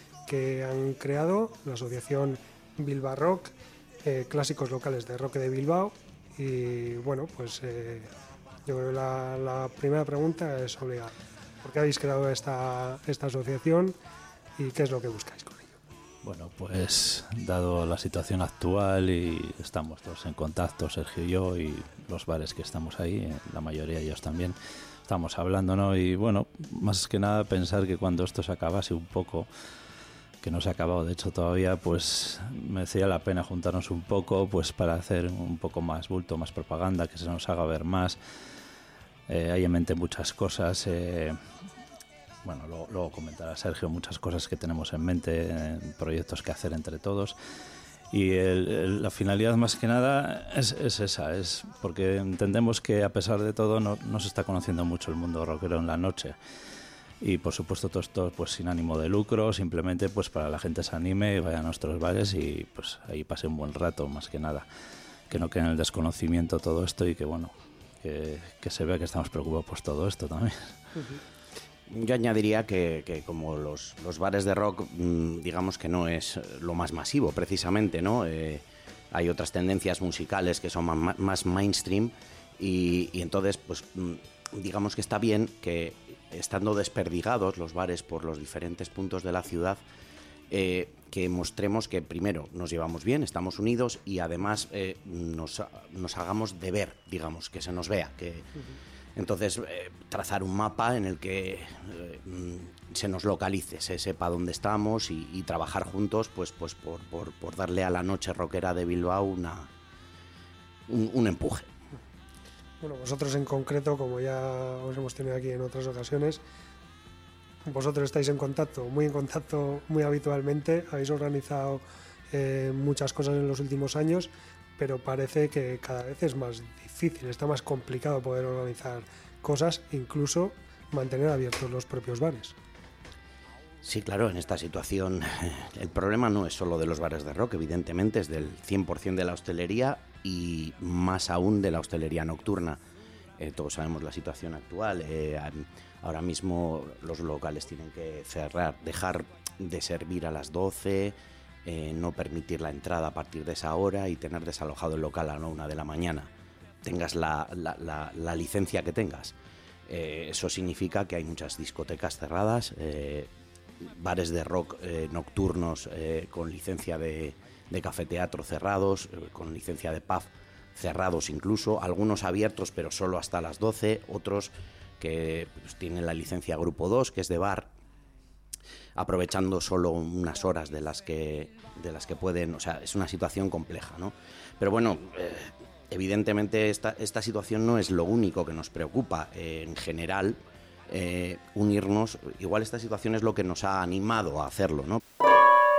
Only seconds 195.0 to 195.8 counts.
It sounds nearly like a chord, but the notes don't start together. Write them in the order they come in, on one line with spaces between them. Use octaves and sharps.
B5 D5 C#5 C#6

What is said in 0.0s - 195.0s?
que han creado, la asociación Bilbao Rock, eh, clásicos locales de rock de Bilbao. Y bueno, pues eh, yo creo que la, la, primera pregunta es obligada. ¿Por qué habéis creado esta, esta asociación y qué es lo que buscáis bueno, pues dado la situación actual y estamos todos en contacto, Sergio y yo, y los bares que estamos ahí, la mayoría ellos también, estamos hablando, ¿no? Y bueno, más que nada pensar que cuando esto se acabase un poco, que no se ha acabado de hecho todavía, pues merecía la pena juntarnos un poco, pues para hacer un poco más bulto, más propaganda, que se nos haga ver más. Eh, hay en mente muchas cosas. Eh, bueno, luego, comentará Sergio muchas cosas que tenemos en mente, proyectos que hacer entre todos. Y la finalidad más que nada es, esa, es porque entendemos que a pesar de todo no, se está conociendo mucho el mundo rockero en la noche. Y por supuesto todo esto pues sin ánimo de lucro, simplemente pues para la gente se anime y vaya a nuestros bares y pues ahí pase un buen rato más que nada. Que no quede en el desconocimiento todo esto y que bueno, que, se vea que estamos preocupados por todo esto también. Yo añadiría que, como los, bares de rock, mm, digamos que no es lo más masivo, precisamente, ¿no? Eh, hay otras tendencias musicales que son más, mainstream y, entonces, pues, mm, digamos que está bien que estando desperdigados los bares por los diferentes puntos de la ciudad, eh, que mostremos que primero nos llevamos bien, estamos unidos y además eh, nos, hagamos de ver, digamos, que se nos vea, que... Entonces, eh, trazar un mapa en el que eh, mm, se nos localice, se sepa dónde estamos y, trabajar juntos, pues, pues por, por, darle a la noche rockera de Bilbao una, un, empuje. Bueno, vosotros en concreto, como ya os hemos tenido aquí en otras ocasiones, vosotros estáis en contacto, muy en contacto, muy habitualmente, habéis organizado eh, muchas cosas en los últimos años pero parece que cada vez es más difícil, está más complicado poder organizar cosas, incluso mantener abiertos los propios bares. Sí, claro, en esta situación el problema no es solo de los bares de rock, evidentemente es del 100% de la hostelería y más aún de la hostelería nocturna. Eh, todos sabemos la situación actual. Eh, ahora mismo los locales tienen que cerrar, dejar de servir a las 12, eh, no permitir la entrada a partir de esa hora y tener desalojado el local a la una de la mañana, tengas la, licencia que tengas. Eh, eso significa que hay muchas discotecas cerradas, eh, bares de rock nocturnos con licencia de, de cafeteatro cerrados, con licencia de pub cerrados incluso, algunos abiertos pero solo hasta las 12, otros que pues, tienen la licencia Grupo 2, que es de bar aprovechando solo unas horas de las que, de las que pueden, o sea, es una situación compleja, ¿no? Pero bueno, eh, evidentemente esta, esta situación no es lo único que nos preocupa eh, en general. Eh, unirnos, igual esta situación es lo que nos ha animado a hacerlo, ¿no?